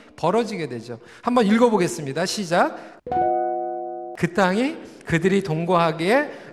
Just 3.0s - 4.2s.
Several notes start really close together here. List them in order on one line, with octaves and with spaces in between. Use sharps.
B4 F#5 F4 D#5